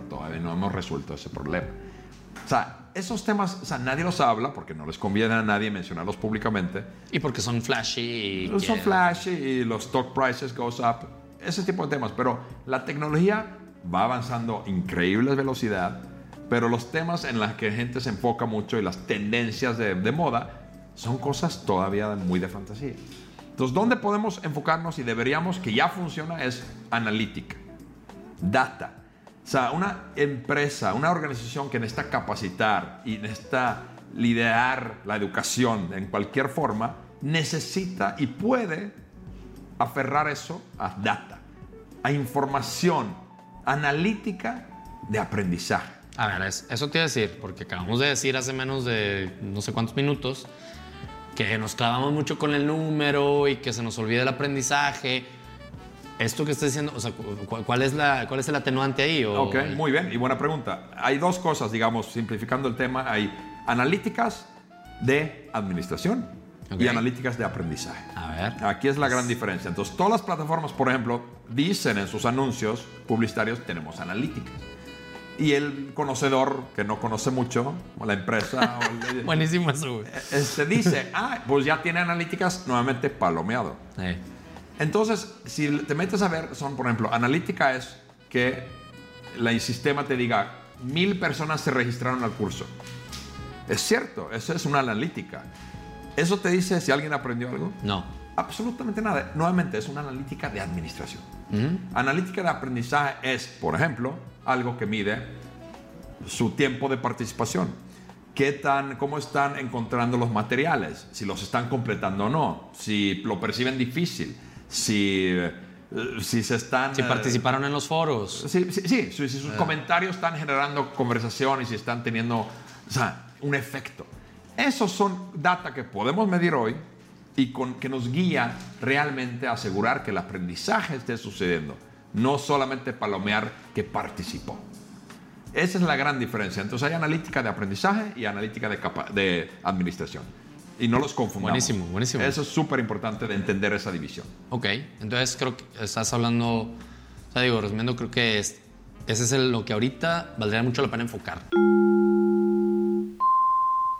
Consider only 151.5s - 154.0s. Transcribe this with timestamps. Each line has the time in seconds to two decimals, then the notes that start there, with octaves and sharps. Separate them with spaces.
151.52 G#3 F4
153.20 C6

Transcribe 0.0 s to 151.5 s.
todavía no hemos resuelto ese problema. O sea, esos temas, o sea, nadie los habla porque no les conviene a nadie mencionarlos públicamente. Y porque son flashy. Y son flashy y los stock prices goes up. Ese tipo de temas. Pero la tecnología va avanzando a increíble velocidad. Pero los temas en los que gente se enfoca mucho y las tendencias de, de moda son cosas todavía muy de fantasía. Entonces, ¿dónde podemos enfocarnos y deberíamos que ya funciona? Es analítica, data o sea, una empresa, una organización que necesita capacitar y necesita liderar la educación en cualquier forma, necesita y puede aferrar eso a data, a información analítica de aprendizaje. A ver, eso te iba a decir, porque acabamos de decir hace menos de no sé cuántos minutos que nos clavamos mucho con el número y que se nos olvida el aprendizaje esto que estás diciendo, o sea, ¿cuál es, la, cuál es el atenuante ahí? O... Ok, muy bien, y buena pregunta. Hay dos cosas, digamos, simplificando el tema. Hay analíticas de administración y analíticas de aprendizaje. A ver. Aquí es la gran diferencia. Entonces, todas las plataformas, por ejemplo, dicen en sus anuncios publicitarios, tenemos analíticas. Y el conocedor que no conoce mucho, o la empresa... Buenísimo eso. Este dice, ah, pues ya tiene analíticas nuevamente palomeado. Sí. Entonces, si te metes a ver, son, por ejemplo, analítica es que el sistema te diga, mil personas se registraron al curso. Es cierto, eso es una analítica. ¿Eso te dice si alguien aprendió algo? No. Absolutamente nada. Nuevamente, es una analítica de administración. Analítica de aprendizaje es, por ejemplo, algo que mide su tiempo de participación. ¿Qué tan, cómo están encontrando los materiales? Si los están completando o no. Si lo perciben difícil si, eh, si se están... Si participaron en los foros. Sí, sí, sí si, sus eh. comentarios están generando conversación y si están teniendo o sea, un efecto. Esos son data que podemos medir hoy y con, que nos guía realmente a asegurar que el aprendizaje esté sucediendo, no solamente palomear que participó. Esa es la gran diferencia. Entonces hay analítica de aprendizaje y analítica de, de administración y no los confundamos. Buenísimo, buenísimo. Eso es súper importante de entender esa división. Ok, entonces creo que estás hablando, o sea, digo, resumiendo, creo que es, ese es lo que ahorita valdría mucho la pena enfocar.